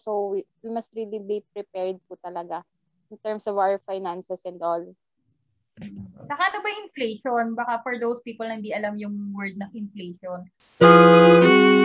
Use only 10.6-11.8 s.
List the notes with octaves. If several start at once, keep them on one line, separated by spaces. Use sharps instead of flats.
F3 E4 F4 G#4 B4 F5
G3 C4 F#4 G#4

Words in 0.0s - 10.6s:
So, we, we must really be prepared po talaga in terms of our finances and all. Saka ano ba inflation? Baka for those people na hindi alam yung word na inflation.